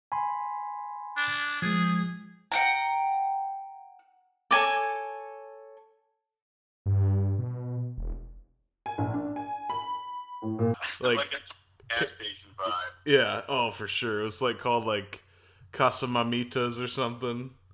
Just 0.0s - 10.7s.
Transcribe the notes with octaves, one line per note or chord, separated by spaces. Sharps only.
G#5 B5 C6
D4
F3 G#3 G#4
F#5 G5 A#5
A4 C#5 G#5 D6
G2
B2
E1
G#5
A#1
D4
G#5
B5
A2
A#2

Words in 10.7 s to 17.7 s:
Like- Like, a gas station vibe. yeah. Oh, for sure. It was like called like Casa Mamitas or something.